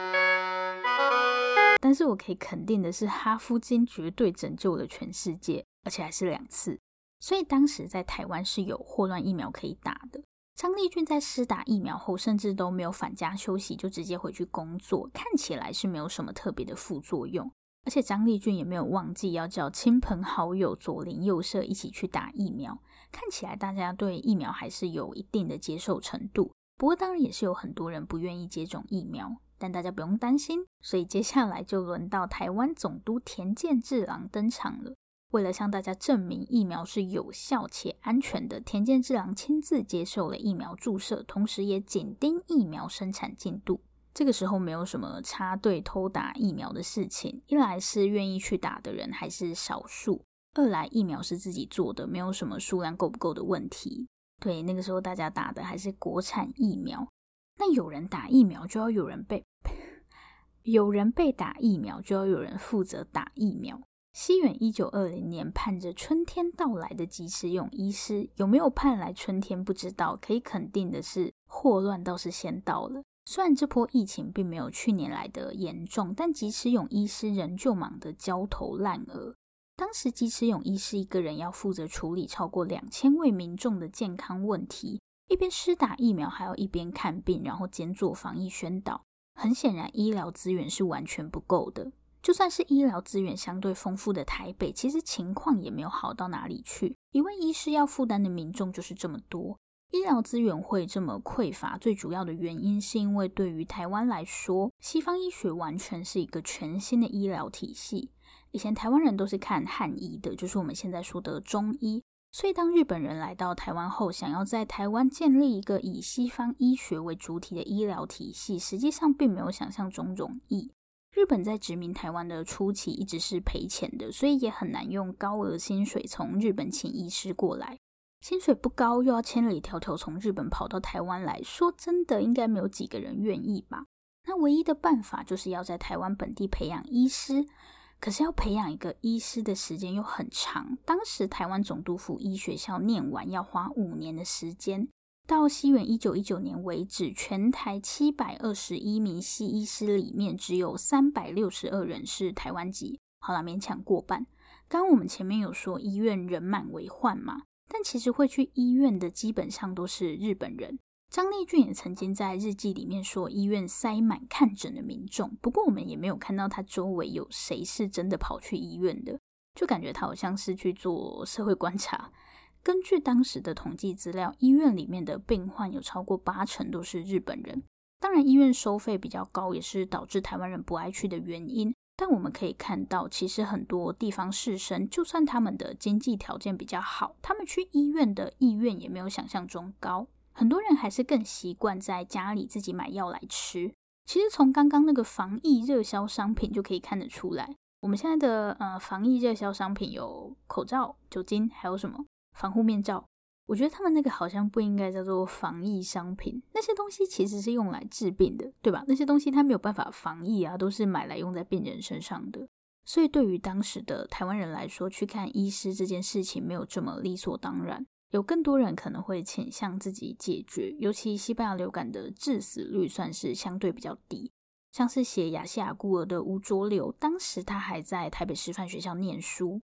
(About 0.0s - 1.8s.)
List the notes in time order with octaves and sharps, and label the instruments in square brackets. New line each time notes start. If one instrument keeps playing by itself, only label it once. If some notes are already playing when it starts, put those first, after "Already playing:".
Already playing: [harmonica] F#3
[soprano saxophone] C#5
[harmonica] B3 [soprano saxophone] B4
[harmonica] C#4
B3
[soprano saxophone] G#4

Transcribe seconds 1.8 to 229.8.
但是我可以肯定的是，哈夫金绝对拯救了全世界，而且还是两次。所以当时在台湾是有霍乱疫苗可以打的。张丽俊在施打疫苗后，甚至都没有返家休息，就直接回去工作，看起来是没有什么特别的副作用。而且张丽俊也没有忘记要叫亲朋好友左邻右舍一起去打疫苗，看起来大家对疫苗还是有一定的接受程度。不过当然也是有很多人不愿意接种疫苗，但大家不用担心。所以接下来就轮到台湾总督田健治郎登场了。为了向大家证明疫苗是有效且安全的，田健治郎亲自接受了疫苗注射，同时也紧盯疫苗生产进度。这个时候没有什么插队偷打疫苗的事情，一来是愿意去打的人还是少数，二来疫苗是自己做的，没有什么数量够不够的问题。对，那个时候大家打的还是国产疫苗。那有人打疫苗，就要有人被，有人被打疫苗，就要有人负责打疫苗。西元一九二零年，盼着春天到来的及时雨医师有没有盼来春天不知道，可以肯定的是，霍乱倒是先到了。虽然这波疫情并没有去年来的严重，但吉时勇医师仍旧忙得焦头烂额。当时吉时勇医师一个人要负责处理超过两千位民众的健康问题，一边施打疫苗，还要一边看病，然后兼做防疫宣导。很显然，医疗资源是完全不够的。就算是医疗资源相对丰富的台北，其实情况也没有好到哪里去。一位医师要负担的民众就是这么多，医疗资源会这么匮乏，最主要的原因是因为对于台湾来说，西方医学完全是一个全新的医疗体系。以前台湾人都是看汉医的，就是我们现在说的中医。所以当日本人来到台湾后，想要在台湾建立一个以西方医学为主体的医疗体系，实际上并没有想象中容易。日本在殖民台湾的初期一直是赔钱的，所以也很难用高额薪水从日本请医师过来。薪水不高，又要千里迢迢从日本跑到台湾来，说真的，应该没有几个人愿意吧？那唯一的办法就是要在台湾本地培养医师。可是要培养一个医师的时间又很长。当时台湾总督府医学校念完要花五年的时间。到西元一九一九年为止，全台七百二十一名西医师里面，只有三百六十二人是台湾籍。好了，勉强过半。刚我们前面有说医院人满为患嘛，但其实会去医院的基本上都是日本人。张丽俊也曾经在日记里面说，医院塞满看诊的民众。不过我们也没有看到他周围有谁是真的跑去医院的，就感觉他好像是去做社会观察。根据当时的统计资料，医院里面的病患有超过八成都是日本人。当然，医院收费比较高，也是导致台湾人不爱去的原因。但我们可以看到，其实很多地方士绅，就算他们的经济条件比较好，他们去医院的意愿也没有想象中高。很多人还是更习惯在家里自己买药来吃。其实从刚刚那个防疫热销商品就可以看得出来，我们现在的呃防疫热销商品有口罩、酒精，还有什么？防护面罩，我觉得他们那个好像不应该叫做防疫商品，那些东西其实是用来治病的，对吧？那些东西它没有办法防疫啊，都是买来用在病人身上的。所以对于当时的台湾人来说，去看医师这件事情没有这么理所当然，有更多人可能会倾向自己解决。尤其西班牙流感的致死率算是相对比较低，像是写《亚细亚孤儿》的吴浊流，当时他还在台北师范学校念书。